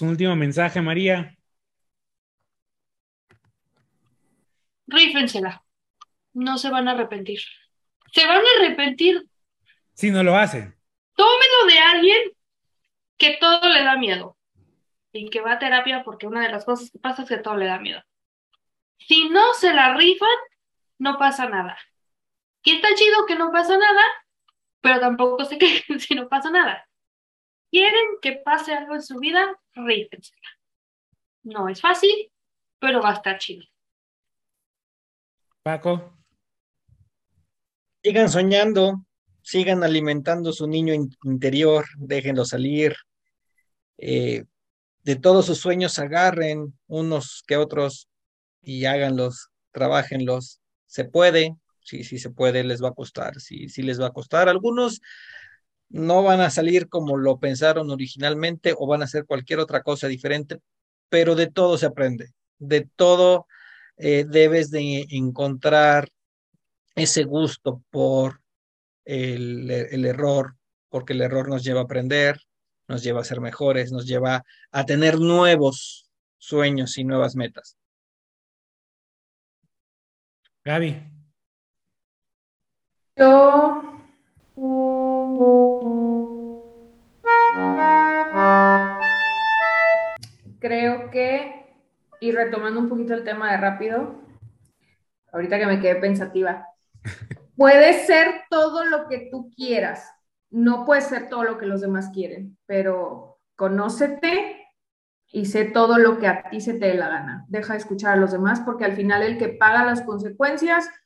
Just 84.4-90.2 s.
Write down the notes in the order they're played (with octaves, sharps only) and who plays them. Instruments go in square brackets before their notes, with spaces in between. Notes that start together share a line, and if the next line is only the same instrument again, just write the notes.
[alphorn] C4
B3
A#3
[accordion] A#4
F#2
D#4
G3
A5
E5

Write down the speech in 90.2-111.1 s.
creo que, y retomando un poquito el tema de rápido, ahorita que me quedé pensativa, puede ser todo lo que tú quieras, no puede ser todo lo que los demás quieren, pero conócete y sé todo lo que a ti se te dé la gana. Deja de escuchar a los demás porque al final el que paga las consecuencias